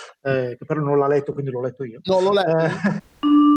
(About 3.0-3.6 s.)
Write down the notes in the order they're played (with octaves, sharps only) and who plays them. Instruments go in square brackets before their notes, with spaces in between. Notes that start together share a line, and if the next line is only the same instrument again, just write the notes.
[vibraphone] D4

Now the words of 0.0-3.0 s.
eh, che però non l'ha letto, quindi l'ho letto io. No, l'ho letto.